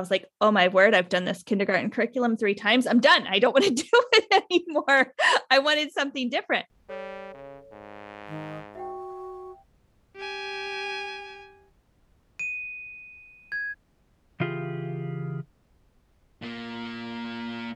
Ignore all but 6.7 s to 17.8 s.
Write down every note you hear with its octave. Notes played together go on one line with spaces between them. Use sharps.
G3 A4 C#5
C#3
G#2
D#3
F#4 E5 F#5 G5
G4 G#5
D#7
G#6
C#3 E3 F4 G4 G#4
A#2 A#3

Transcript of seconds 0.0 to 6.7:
was like, oh my word, I've done this kindergarten curriculum three times. I'm done. I don't want to do it anymore. I wanted something different.